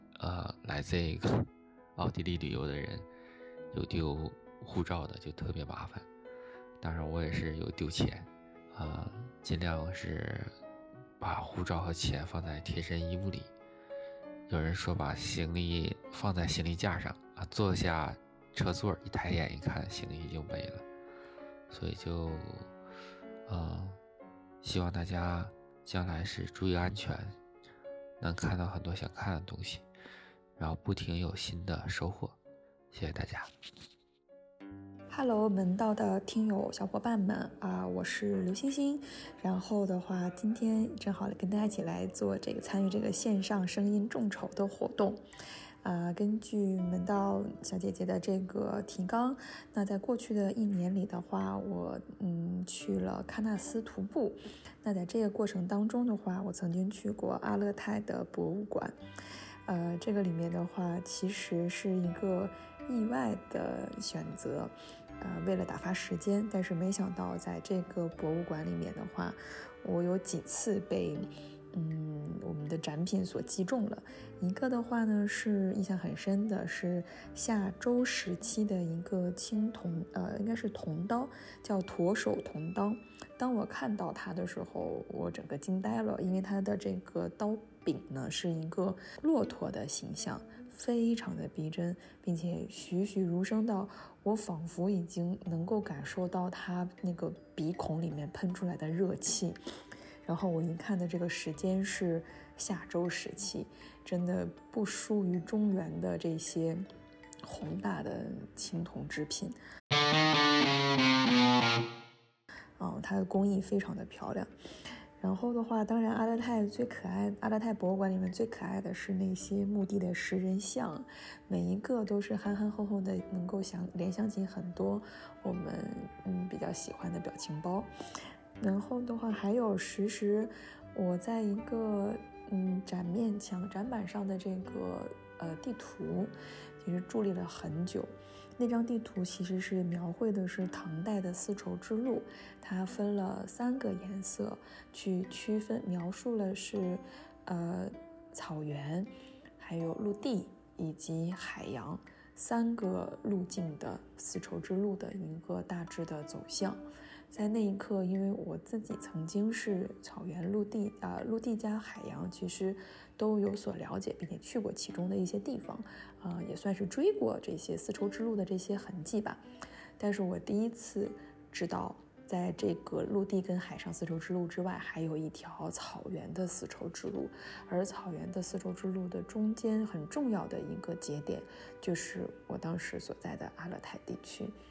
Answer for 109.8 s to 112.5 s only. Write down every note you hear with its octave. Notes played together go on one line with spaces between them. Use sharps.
D3
D#3
D3
C3
C#3
C3
A#2
B2
A#2